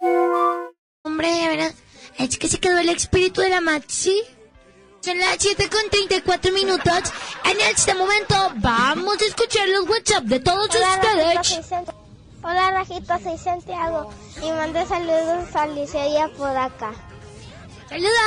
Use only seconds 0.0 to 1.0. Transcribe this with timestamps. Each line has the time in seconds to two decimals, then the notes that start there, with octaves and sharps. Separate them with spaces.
0.01 F4 B4 F#5
0.32 D6